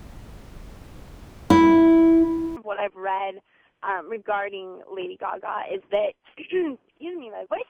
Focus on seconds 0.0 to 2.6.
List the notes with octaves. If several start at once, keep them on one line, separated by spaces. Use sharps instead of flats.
E4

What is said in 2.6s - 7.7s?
of what I've read um, regarding Lady Gaga is that, excuse me, my voice